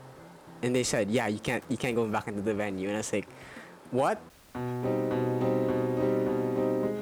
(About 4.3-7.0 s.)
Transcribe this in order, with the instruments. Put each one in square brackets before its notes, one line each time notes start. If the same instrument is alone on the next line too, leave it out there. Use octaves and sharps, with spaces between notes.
[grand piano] B2
G3 C4 D#4
B2
G3 C4 D#4
B2
G3 C4 D#4
B2
G3 C4 D#4
G#3